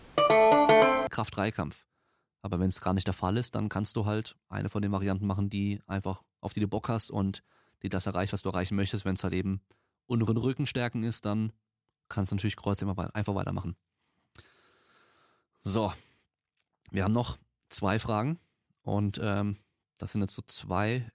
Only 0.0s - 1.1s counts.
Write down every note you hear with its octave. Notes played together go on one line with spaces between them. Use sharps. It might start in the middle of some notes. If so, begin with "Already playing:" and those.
D5
A3
D4
A3
C4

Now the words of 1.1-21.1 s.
Kraft-3-Kampf. Aber wenn es gar nicht der Fall ist, dann kannst du halt eine von den Varianten machen, die einfach, auf die du Bock hast und die das erreicht, was du erreichen möchtest. Wenn es halt eben unteren Rückenstärken ist, dann kannst du natürlich Kreuz immer einfach weitermachen. So, wir haben noch zwei Fragen und ähm, das sind jetzt so zwei